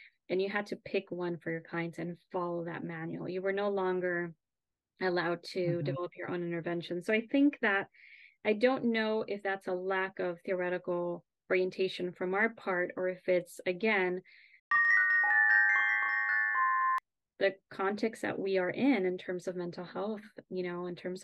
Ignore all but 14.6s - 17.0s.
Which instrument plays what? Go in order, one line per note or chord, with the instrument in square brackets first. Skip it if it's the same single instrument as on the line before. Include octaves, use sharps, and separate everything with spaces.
[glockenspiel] D6 A#6
A#6
B6
F#6
A#6
G#5
A6
G6 A#6
C7
C#6
B6
C#6
A#6
F#6 A6
C6
C6